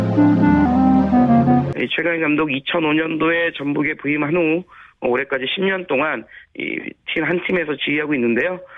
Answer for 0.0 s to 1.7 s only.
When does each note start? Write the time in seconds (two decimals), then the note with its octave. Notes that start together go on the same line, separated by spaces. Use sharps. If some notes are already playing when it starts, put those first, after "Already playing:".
Already playing: A2 F3 G#3 C4
0.17 D4
0.41 D#2 D#3 G3 C4 D4
0.65 B3
0.76 C4
1.12 F2 C#3 F3 B3
1.28 A#3
1.47 B3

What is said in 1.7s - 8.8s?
이 최강희 감독 2005년도에 전북에 부임한 후 어, 올해까지 10년 동안 이팀한 팀에서 지휘하고 있는데요.